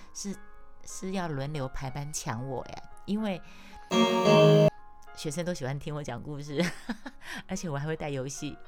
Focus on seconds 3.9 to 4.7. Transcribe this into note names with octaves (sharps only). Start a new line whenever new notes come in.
F#2 A#3
D#3 G#3